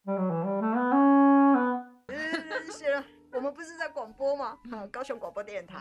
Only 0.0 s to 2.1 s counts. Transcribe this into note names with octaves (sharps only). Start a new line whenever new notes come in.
G3
F#3
E3
G3
A3
B3
C#4
B3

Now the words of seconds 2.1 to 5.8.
是 我们不是在广播吗？高雄广播电台。